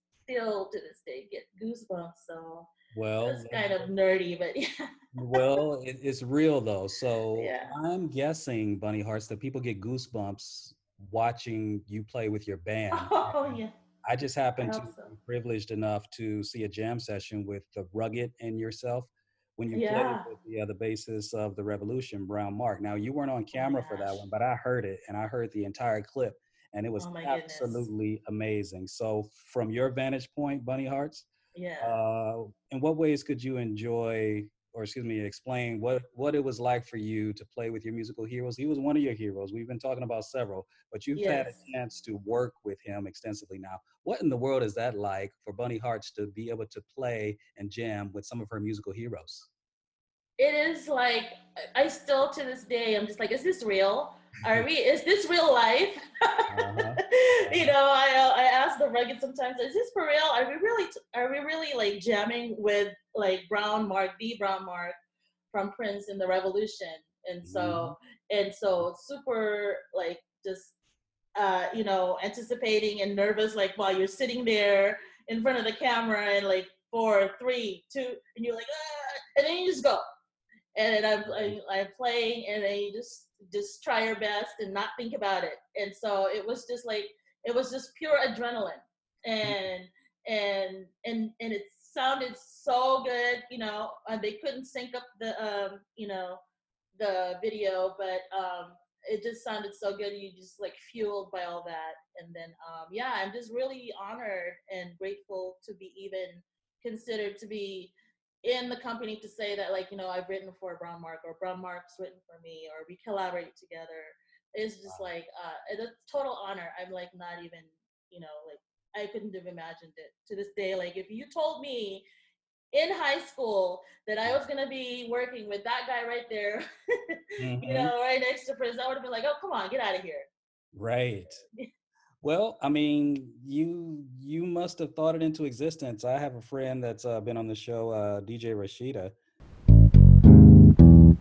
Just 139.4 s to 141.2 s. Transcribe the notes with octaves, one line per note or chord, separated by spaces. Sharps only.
A1
F#1
D#2 G#2 C3
B1 E2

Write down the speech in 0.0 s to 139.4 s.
still to this day get goosebumps so well, it's kind of nerdy but yeah well, it, it's real though. So Yeah. I'm guessing, Bunny Hearts, that people get goosebumps watching you play with your band. oh yeah I just happened to so. be privileged enough to see a jam session with the Rugged and yourself when you Yeah. played with the, uh, the basis of the Revolution, Brown Mark. Now you weren't on camera for that one, but I heard it and I heard the entire clip, and it was Oh my goodness. absolutely amazing. So from your vantage point, Bunny Hearts, yeah uh, in what ways could you enjoy or excuse me, explain what what it was like for you to play with your musical heroes. He was one of your heroes. We've been talking about several, but you've had a chance to work with him extensively now. What in the world is that like for Bunny Hearts to be able to play and jam with some of her musical heroes? it is like I still to this day I'm just like, is this real? Are we? Is this real life? Uh-huh. you know, I I ask the rugged sometimes, is this for real? Are we really are we really like jamming with like Brown Mark, the Brown Mark from Prince in the Revolution? And so and so super like just uh, you know, anticipating and nervous like while you're sitting there in front of the camera and like four, three, two, and you're like, ah, and then you just go. And I'm, I'm, I'm playing, and then you just just try your best and not think about it. And so it was just like it was just pure adrenaline, and and and and it sounded so good. You know, uh, they couldn't sync up the um, you know the video, but um, it just sounded so good. You just like fueled by all that, and then um, yeah, I'm just really honored and grateful to be even considered to be in the company to say that like you know I've written for Brown Mark or Brown Mark's written for me or we collaborate together. is just like uh, it's a total honor. I'm like not even you know like I couldn't have imagined it to this day. Like if you told me in high school that I was gonna be working with that guy right there, Mhm. you know, right next to Prince, I would have been like, oh come on, get out of here. Right. Well, I mean, you you must have thought it into existence. I have a friend that's uh, been on the show, uh, DJ Rashida.